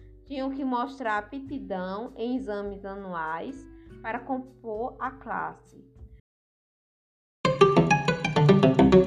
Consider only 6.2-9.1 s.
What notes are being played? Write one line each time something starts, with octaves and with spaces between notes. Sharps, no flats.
C5
G4
E2
G#5
B4
G5
D3
G3
C3
C2
F#3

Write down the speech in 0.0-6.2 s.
Tinham que mostrar aptidão em exames anuais para compor a classe.